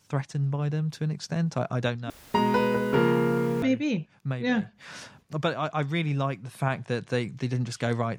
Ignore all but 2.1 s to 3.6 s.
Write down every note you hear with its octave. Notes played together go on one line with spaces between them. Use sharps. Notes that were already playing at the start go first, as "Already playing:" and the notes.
B2 G#3 A#5
B4
B4
C#3 F3 A#3 A#4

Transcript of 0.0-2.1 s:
threatened by them to an extent. I, I don't know.